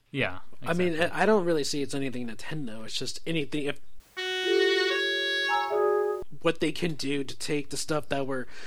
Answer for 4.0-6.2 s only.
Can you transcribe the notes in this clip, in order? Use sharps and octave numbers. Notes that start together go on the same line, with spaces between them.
F#4
F4 G4 A4
C#5
G#5 A#5 E6
F#4 G#4 D5 E5